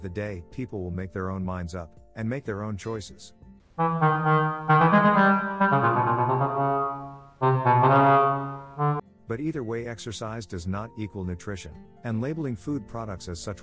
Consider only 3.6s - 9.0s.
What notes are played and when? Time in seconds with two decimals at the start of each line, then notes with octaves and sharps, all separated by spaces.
3.79 E3
4.01 D#3
4.24 D#3
4.69 D#3
4.81 E3
4.92 G#3
5.04 G#3
5.15 G3
5.60 G3
5.72 C#3
5.83 A#2
5.95 B2
6.06 A#2
6.17 B2
6.28 C3
6.40 C#3
6.51 C#3
7.42 C3
7.65 B2
7.83 C3
7.88 C#3
8.78 D3